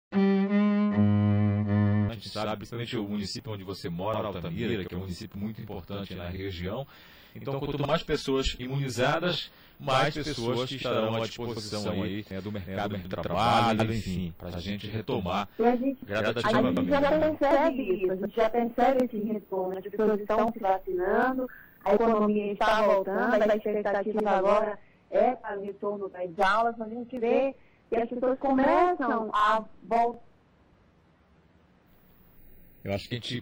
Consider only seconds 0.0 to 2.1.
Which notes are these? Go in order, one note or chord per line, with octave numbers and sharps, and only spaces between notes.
G3
G#3
G#2
G#2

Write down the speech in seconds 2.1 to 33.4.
a gente sabe, principalmente o município onde você mora, Altamira, que é um município muito importante na região. Então, quanto mais pessoas imunizadas, mais pessoas que estarão à disposição aí né, do mercado de trabalho, enfim, para a gente retomar. a gente, gradativamente. A gente já percebe isso, a gente já percebe esse retorno, as pessoas estão se vacinando, a economia está voltando, a expectativa agora é para o retorno das aulas, a gente vê que as pessoas começam a voltar eu acho que a gente